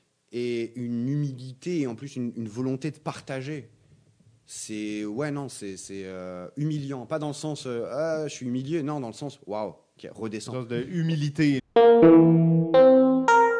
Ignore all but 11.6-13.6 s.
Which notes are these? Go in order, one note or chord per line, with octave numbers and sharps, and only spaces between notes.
A#3
E3
C4
A#4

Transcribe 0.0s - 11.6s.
et une humilité et en plus une, une volonté de partager. C'est ouais non c'est c'est, euh, humiliant. Pas dans le sens euh, ah, je suis humilié. Non dans le sens waouh ok, Une redescends sorte de humilité.